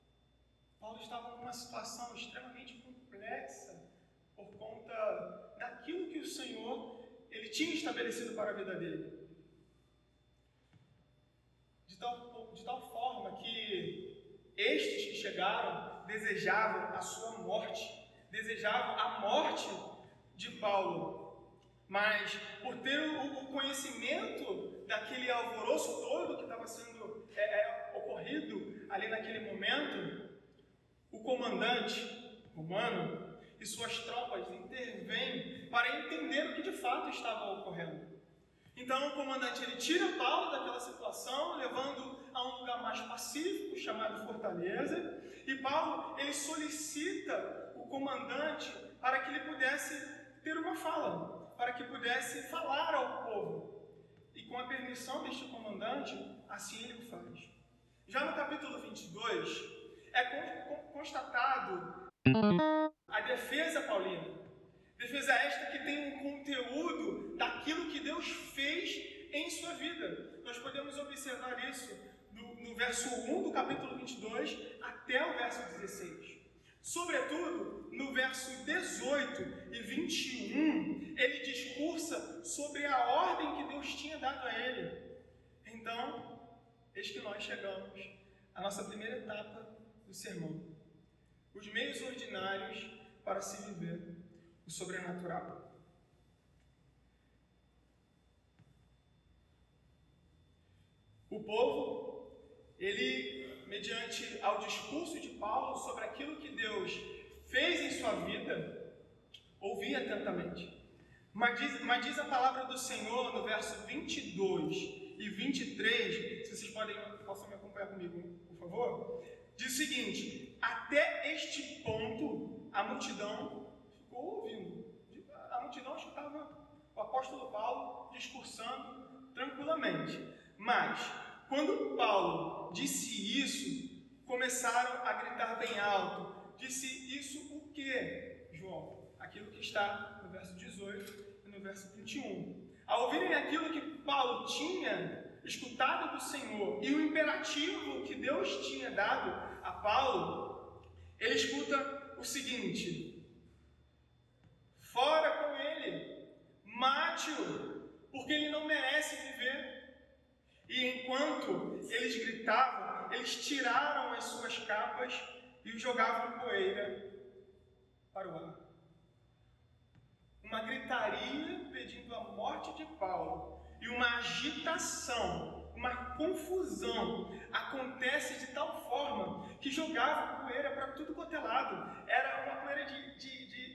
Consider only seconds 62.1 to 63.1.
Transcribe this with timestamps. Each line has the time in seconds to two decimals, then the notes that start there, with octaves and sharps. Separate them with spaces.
62.26 C3
62.34 A3
62.43 G#3
62.51 F3
62.59 D#4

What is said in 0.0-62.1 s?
Paulo estava numa situação extremamente complexa por conta daquilo que o Senhor ele tinha estabelecido para a vida dele. De tal, de tal forma que estes que chegaram desejavam a sua morte, desejavam a morte de Paulo. Mas, por ter o conhecimento daquele alvoroço todo que estava sendo é, é, ocorrido ali naquele momento, o comandante romano e suas tropas intervêm para entender o que de fato estava ocorrendo. Então o comandante ele tira Paulo daquela situação, levando a um lugar mais pacífico, chamado Fortaleza, e Paulo ele solicita o comandante para que ele pudesse ter uma fala, para que pudesse falar ao povo. E com a permissão deste comandante, assim ele o faz. Já no capítulo 22, é constatado